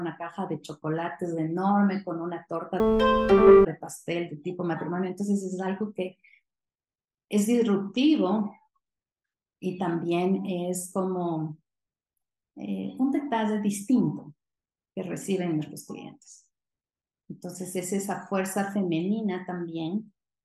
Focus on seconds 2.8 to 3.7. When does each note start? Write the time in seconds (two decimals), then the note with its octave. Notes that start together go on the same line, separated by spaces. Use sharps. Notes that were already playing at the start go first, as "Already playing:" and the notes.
Already playing: A3
3.00 C5
3.29 G3 G4
3.37 A3
3.47 G3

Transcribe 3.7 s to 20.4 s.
de pastel de tipo matrimonio. Entonces es algo que es disruptivo y también es como eh, un detalle distinto que reciben nuestros clientes. Entonces es esa fuerza femenina también